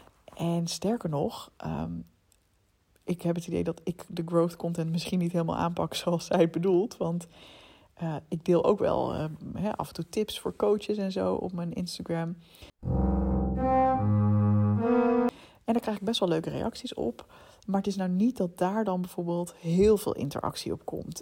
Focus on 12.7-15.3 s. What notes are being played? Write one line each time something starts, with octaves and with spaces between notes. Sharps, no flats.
F1 C2
C4
G#2
A#3 B3